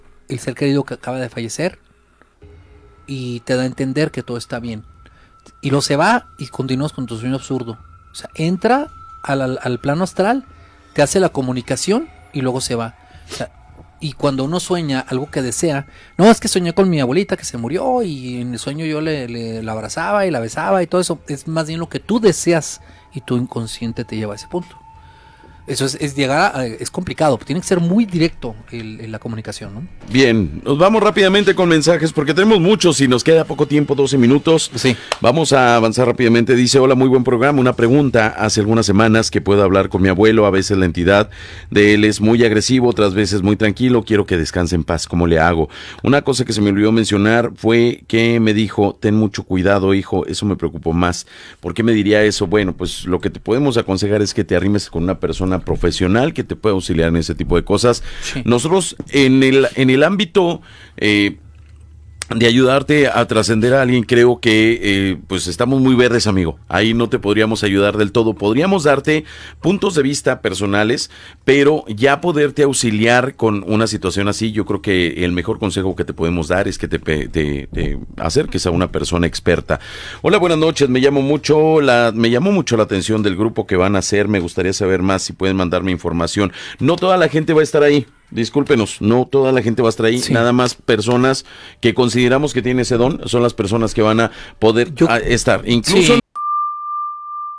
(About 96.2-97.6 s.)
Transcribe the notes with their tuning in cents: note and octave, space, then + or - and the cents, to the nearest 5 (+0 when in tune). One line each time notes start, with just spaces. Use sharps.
D6 +20